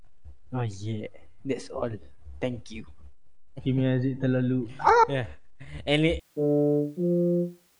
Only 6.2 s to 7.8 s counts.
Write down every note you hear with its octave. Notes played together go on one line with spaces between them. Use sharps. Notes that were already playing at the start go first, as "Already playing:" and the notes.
D3
F3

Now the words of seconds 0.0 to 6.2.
Oh yeah. That's all. Thank you. Kimi Aziz terlalu yeah any